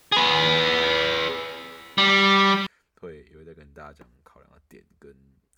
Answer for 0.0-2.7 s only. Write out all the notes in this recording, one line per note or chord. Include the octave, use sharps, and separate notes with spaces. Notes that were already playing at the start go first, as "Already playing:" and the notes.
G#4 B4
G3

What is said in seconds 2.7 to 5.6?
会也会再跟大家讲考量的点跟